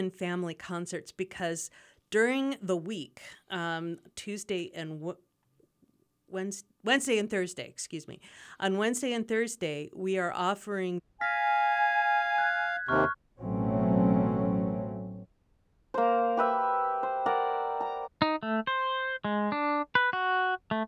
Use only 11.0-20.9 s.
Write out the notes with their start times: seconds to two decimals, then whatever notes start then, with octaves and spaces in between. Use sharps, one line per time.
11.21 F5 G#5 F6 A#6 B6
12.38 F#6 G#6
12.88 D#2 C3 C#6 F6 F#6
13.42 A1 B2 F#3 A3 C4 C#4
15.94 A#3 C5
16.37 G4 B4 E5
17.03 C5
17.26 A#4 D5 F#5
17.81 A#5
18.22 D#4
18.43 A3
18.67 C5
19.25 G#3
19.52 D4
19.95 B4
20.13 F#4
20.71 A3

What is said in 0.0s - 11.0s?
and family concerts because during the week, um, Tuesday and w- Wednesday, Wednesday and Thursday, excuse me. On Wednesday and Thursday, we are offering